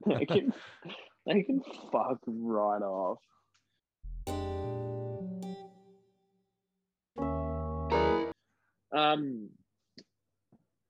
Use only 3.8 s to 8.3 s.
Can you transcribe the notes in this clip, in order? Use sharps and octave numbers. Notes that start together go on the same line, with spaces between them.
E1
F2 G#3 D4 G4
A#2
F#3
G4
D#2 D#3 C#4 E5
F#3 E4 G#4 A#4 B4 D5 D#5 A#5